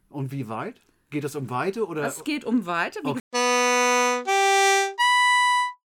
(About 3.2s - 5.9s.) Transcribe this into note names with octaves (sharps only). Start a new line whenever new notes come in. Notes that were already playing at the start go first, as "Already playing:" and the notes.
B3
G4
B5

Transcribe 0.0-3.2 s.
Und wie weit? Geht das um Weite oder? Es geht um Weite, wie Okay.